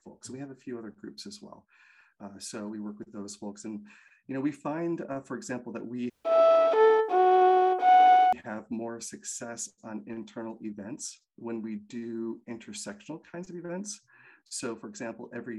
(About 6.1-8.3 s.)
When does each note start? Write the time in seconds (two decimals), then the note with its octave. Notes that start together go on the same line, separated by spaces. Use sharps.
6.28 E5
6.76 A4
7.11 F#4
7.81 F#5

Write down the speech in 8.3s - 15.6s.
have more success on internal events when we do intersectional kinds of events. So for example, every